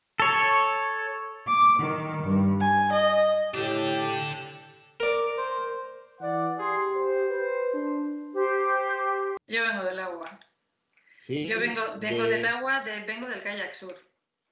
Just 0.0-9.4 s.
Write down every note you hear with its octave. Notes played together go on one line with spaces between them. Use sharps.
A4 C#5
D6
D#3
G2
G#5
D#5
A2 D4 G4 A4
A#4 D5
C5
E3 D5 F#5
G4 G#4 C6
C5
B4
D4
G4 C5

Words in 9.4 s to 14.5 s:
Yo vengo del agua. Sí. Yo vengo, vengo del agua, vengo del kayak sur.